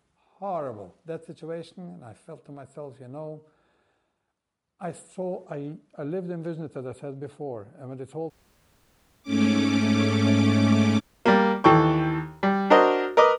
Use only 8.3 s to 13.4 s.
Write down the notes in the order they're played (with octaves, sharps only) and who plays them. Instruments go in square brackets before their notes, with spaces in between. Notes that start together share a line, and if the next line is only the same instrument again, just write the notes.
[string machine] G#2 A3 C#4 D6
[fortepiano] G3 A#3
D#2 E3 A4 G5 C#6
G3
D4 F#4 A#4 C5 D#5
A#4 B4 D#5 D6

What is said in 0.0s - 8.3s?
horrible that situation. And I felt to myself, you know, I saw, I, I lived in Vizhnitz, as I said before, and when this whole